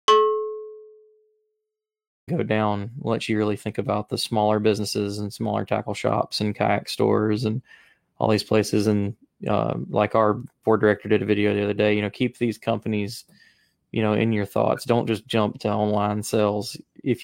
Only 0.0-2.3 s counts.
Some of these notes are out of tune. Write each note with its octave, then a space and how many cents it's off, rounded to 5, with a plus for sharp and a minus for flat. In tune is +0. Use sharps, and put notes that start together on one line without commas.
A4 -40 C#6 -40